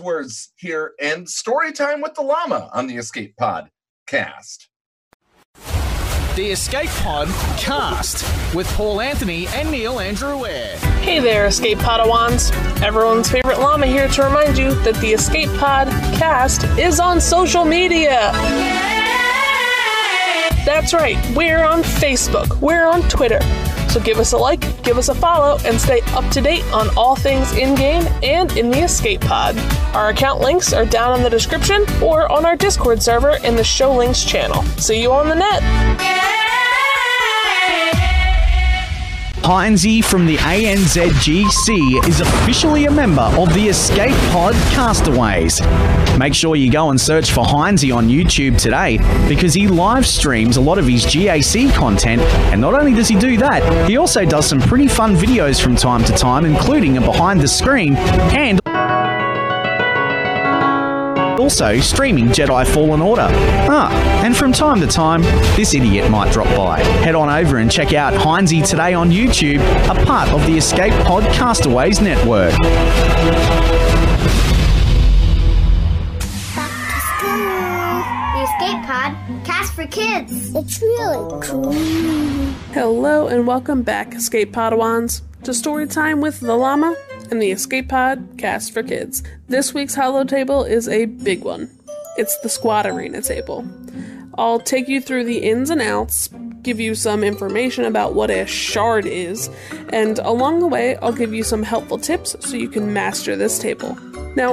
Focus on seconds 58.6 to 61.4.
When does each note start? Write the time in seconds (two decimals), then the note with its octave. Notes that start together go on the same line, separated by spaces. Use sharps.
58.66 E4
58.74 B2 G#3 F#4
58.89 F#4
59.04 B4
59.19 C#5
59.35 C#5
59.50 F#5
59.64 E5
59.79 B4
59.95 C#3 F#3 C#5
60.10 E5
60.25 F#5
60.36 E5
60.45 C#4
60.52 E4
60.61 C#4
61.16 C#3 F#3 C#5